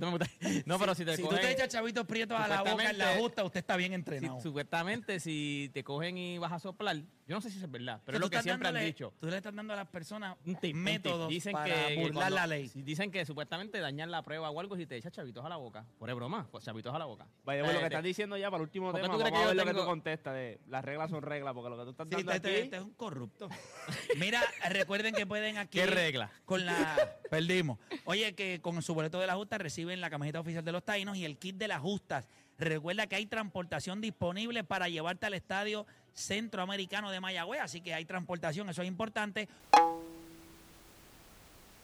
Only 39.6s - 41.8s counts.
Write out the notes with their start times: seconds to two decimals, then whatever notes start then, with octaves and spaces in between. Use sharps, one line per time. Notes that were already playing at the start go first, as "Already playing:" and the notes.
39.73 E3 G#5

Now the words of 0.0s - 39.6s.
No, no, pero si te si cogen. tú te echas chavitos prietos a la boca en la justa, usted está bien si- entrenado. supuestamente, si te cogen y vas a soplar, yo no sé si eso es verdad, O sea, pero es lo que siempre han dicho. Tú le estás dando a las personas Un tip, un métodos tip. Dicen para que, que burlar cuando- la ley. si Dicen que supuestamente dañan la prueba o algo si te echas chavitos a la boca. Por broma, pues chavitos a la boca. Vaya, Eh, lo que te- estás diciendo ya para el último ¿Por qué tema, tú crees vamos a que ver yo lo que tú contestas de las reglas son reglas, porque lo que tú estás Sí, dando este, aquí... este es un corrupto. Mira, recuerden que pueden aquí. ¿Qué regla? Con la. Perdimos. Oye, que con su boleto de la justa reciben la camiseta oficial de los Taínos y el kit de las justas. Recuerda que hay transportación disponible para llevarte al estadio centroamericano de Mayagüez. Así que hay transportación, eso es importante.